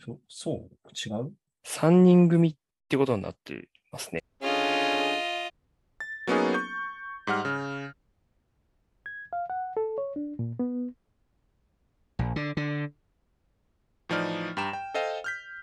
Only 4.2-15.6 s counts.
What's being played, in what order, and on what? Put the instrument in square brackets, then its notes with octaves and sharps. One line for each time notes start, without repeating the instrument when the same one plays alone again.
[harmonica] D3 C#4 G#4 [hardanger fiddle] F4 D#5
[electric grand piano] A6
F#3 A#3 B3 C#4 D#4 G#4
C#6 G6
G#2 G3 F#5 F6
C#3
[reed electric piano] G#6
F5
F#5
A4
C#5
D4
A#2
B3
[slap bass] A#1
D3
D3
[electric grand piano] A2 E3 F3 D#4 D5 F6
G2 G4 G5 A#5 E7
G5
A4 C5 D#5 F5 G5
F6 G6 B6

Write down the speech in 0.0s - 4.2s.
そそう違う？3人組っ てことになってますね。